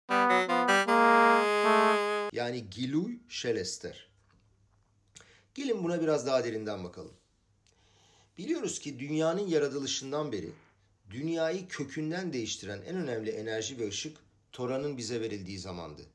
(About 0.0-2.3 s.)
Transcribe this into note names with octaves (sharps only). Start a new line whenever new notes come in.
G3 B3
F#3
F3 B3
G3
G#3 A#3
A3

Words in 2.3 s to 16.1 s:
Yani giluy şelester. Gelin buna biraz daha derinden bakalım. Biliyoruz ki dünyanın yaratılışından beri dünyayı kökünden değiştiren en önemli enerji ve ışık Tora'nın bize verildiği zamandı.